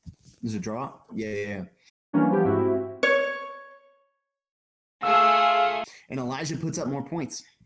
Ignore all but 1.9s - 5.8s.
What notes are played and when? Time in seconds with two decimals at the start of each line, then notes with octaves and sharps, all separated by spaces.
2.13 E3 G3 A#3 C#4 D4
2.29 F3 B3 G4
2.45 G#2 C4 E4 F#4 E5
3.03 C#5
5.03 A3 F4 G#4 F5 E6